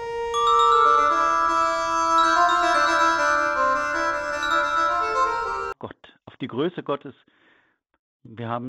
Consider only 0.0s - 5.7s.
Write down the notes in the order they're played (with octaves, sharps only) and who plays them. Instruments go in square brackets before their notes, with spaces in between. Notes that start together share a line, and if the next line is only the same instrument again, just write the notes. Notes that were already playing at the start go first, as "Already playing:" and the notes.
Already playing: [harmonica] A#4
[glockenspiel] D6
E6
E6
[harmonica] A4 [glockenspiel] F6
[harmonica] D4
D4
E4
E4
[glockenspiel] F6
[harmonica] E4 [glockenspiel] G6
[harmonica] F4 [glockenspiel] F6
[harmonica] F4 [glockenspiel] E6
[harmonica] E4 [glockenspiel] F6
[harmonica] D4 [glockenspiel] G6
[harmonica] E4 [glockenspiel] F6
[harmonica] E4 [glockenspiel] F6
[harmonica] D4
D4
C4
D4
E4
D4
D4
[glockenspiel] F6
[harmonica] E4 [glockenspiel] E6
[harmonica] D4
E4
F4
A4
C5
A#4
G4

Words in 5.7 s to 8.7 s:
Gott, auf die Größe Gottes. Wir haben